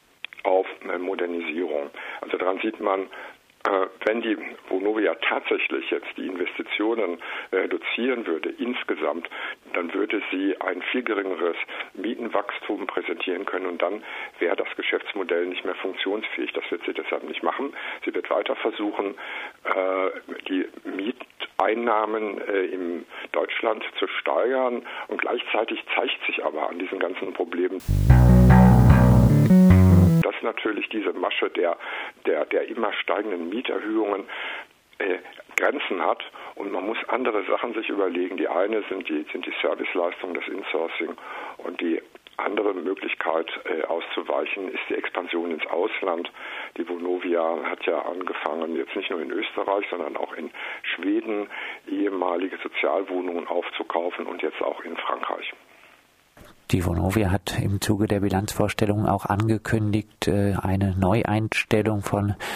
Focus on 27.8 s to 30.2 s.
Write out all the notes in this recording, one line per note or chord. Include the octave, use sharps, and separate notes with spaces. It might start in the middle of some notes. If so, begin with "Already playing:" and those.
G1
B1
F#3
B1
A2
B1
A2
D3
F#3
F#2
E3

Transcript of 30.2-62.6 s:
dass natürlich diese Masche der, der, der immer steigenden Mieterhöhungen äh, Grenzen hat und man muss andere Sachen sich überlegen. Die eine sind die, sind die Serviceleistungen, das Insourcing und die andere Möglichkeit äh, auszuweichen ist die Expansion ins Ausland. Die Vonovia hat ja angefangen, jetzt nicht nur in Österreich, sondern auch in Schweden ehemalige Sozialwohnungen aufzukaufen und jetzt auch in Frankreich. Die Vonovia hat im Zuge der Bilanzvorstellung auch angekündigt, äh, eine Neueinstellung von